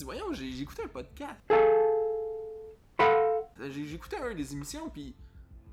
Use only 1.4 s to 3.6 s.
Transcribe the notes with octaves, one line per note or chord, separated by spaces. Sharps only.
G#4 A4 F5 A5
A4 F5 F#5 B5 C6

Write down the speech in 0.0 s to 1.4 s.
dis, voyons, j'ai, écouté un podcast,